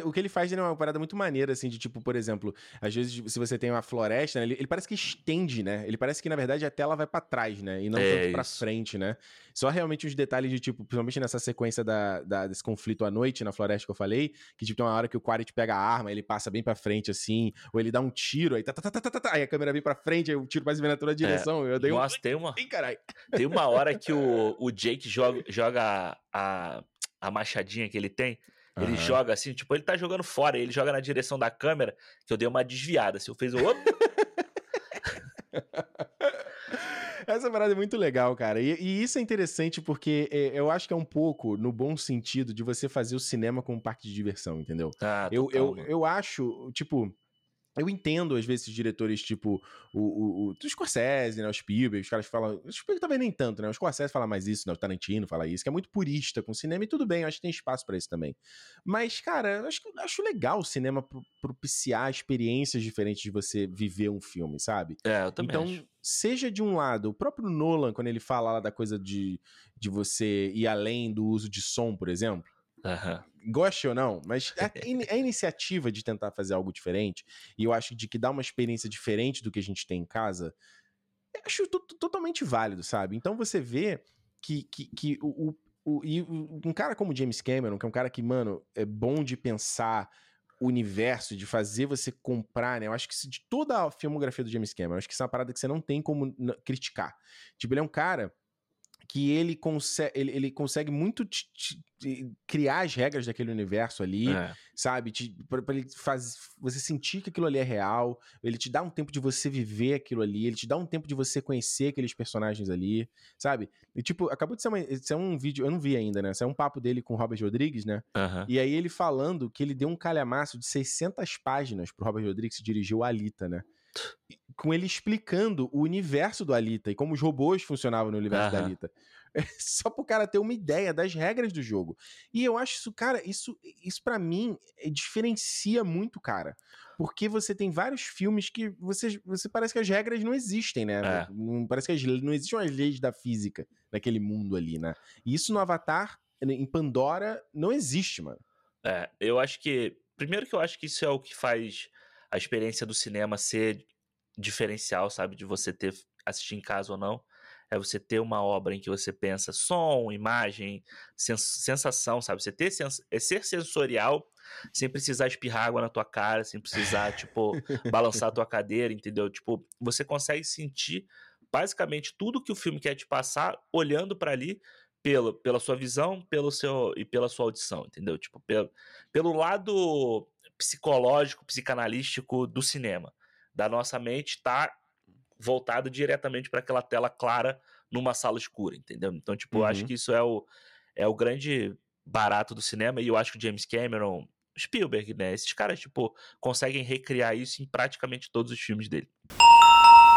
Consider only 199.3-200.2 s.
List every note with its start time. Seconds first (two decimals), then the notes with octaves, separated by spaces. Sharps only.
199.40 A#5 F7
199.62 E6
199.84 A#5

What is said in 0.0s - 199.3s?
O que ele faz é uma parada muito maneira, assim, de tipo, por exemplo, às vezes, se você tem uma floresta, né, ele, ele, parece que estende, né? Ele parece que, na verdade, a tela vai para trás, né? E não é tanto pra frente, né? Só realmente os detalhes de, tipo, principalmente nessa sequência da, da, desse conflito à noite na floresta que eu falei, que, tipo, tem uma hora que o Quaritch pega a arma, ele passa bem pra frente, assim, ou ele dá um tiro, aí tá, tá, tá, tá, tá, tá aí a câmera vem pra frente, aí o tiro vai se ver na toda direção. É. Eu dei Nossa, um... tem uma. Ih, tem uma hora que o, o Jake joga, joga a, a machadinha que ele tem. Ele uhum. joga assim, tipo, ele tá jogando fora, ele joga na direção da câmera, que eu dei uma desviada. Se assim, eu fiz o. Essa parada é muito legal, cara. E, e, isso é interessante porque é, eu acho que é um pouco no bom sentido de você fazer o cinema como um parque de diversão, entendeu? Ah, eu, eu, eu acho, tipo, eu entendo, às vezes, esses diretores, tipo, o, o, o, o Scorsese, né, o Spielberg, os caras falam... O Spielberg também nem tanto, né? O Scorsese fala mais isso, né? O Tarantino fala isso, que é muito purista com o cinema, e tudo bem, eu acho que tem espaço para isso também. Mas, cara, eu acho, acho legal o cinema propiciar experiências diferentes de você viver um filme, sabe? É, eu também Então, acho. seja de um lado, o próprio Nolan, quando ele fala lá da coisa de, de você ir além do uso de som, por exemplo, Uhum. Goste ou não, mas a, a, iniciativa de tentar fazer algo diferente, e eu acho de que dá uma experiência diferente do que a gente tem em casa, eu acho totalmente válido, sabe? Então você vê que, que, que o, o, o, e um cara como James Cameron, que é um cara que, mano, é bom de pensar o universo, de fazer você comprar, né? Eu acho que de toda a filmografia do James Cameron, acho que isso é uma parada que você não tem como criticar. Tipo, ele é um cara que ele, consegue, ele, ele consegue muito te, te, criar as regras daquele universo ali, é. sabe? Te, pra, pra, ele faz, você sentir que aquilo ali é real, ele te dá um tempo de você viver aquilo ali, ele te dá um tempo de você conhecer aqueles personagens ali, sabe? E tipo, acabou de ser, uma, de ser um vídeo, eu não vi ainda, né? Isso é um papo dele com o Robert Rodrigues, né? Uhum. E aí ele falando que ele deu um calhamaço de 600 páginas pro Robert Rodrigues que dirigiu a Alita, né? Com ele explicando o universo do Alita e como os robôs funcionavam no universo da Alita. Só pro cara ter uma ideia das regras do jogo. E eu acho isso, cara, isso, isso para mim é, diferencia muito, cara. Porque você tem vários filmes que você, você parece que as regras não existem, né? É. Não, parece que as, não existem as leis da física naquele mundo ali, né? E isso no Avatar, em Pandora, não existe, mano. É, eu acho que. Primeiro que eu acho que isso é o que faz a experiência do cinema ser diferencial, sabe? De você ter assistir em casa ou não. É você ter uma obra em que você pensa som, imagem, sens sensação, sabe? Você ter sens é ser sensorial sem precisar espirrar água na tua cara, sem precisar, tipo, balançar a tua cadeira, entendeu? Tipo, você consegue sentir basicamente tudo que o filme quer te passar olhando para ali pelo, pela sua visão, pelo seu e pela sua audição, entendeu? Tipo, pelo, pelo lado psicológico, psicanalístico do cinema. Da nossa mente tá voltado diretamente para aquela tela clara numa sala escura, entendeu? Então, tipo, uhum. eu acho que isso é o, é o grande barato do cinema e eu acho que o James Cameron, Spielberg, né? Esses caras, tipo, conseguem recriar isso em praticamente todos os filmes dele.